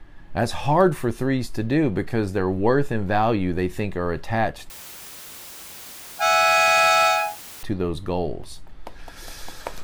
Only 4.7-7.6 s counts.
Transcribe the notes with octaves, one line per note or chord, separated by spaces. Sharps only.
E5 F#5 G#5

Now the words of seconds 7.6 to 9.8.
to those goals.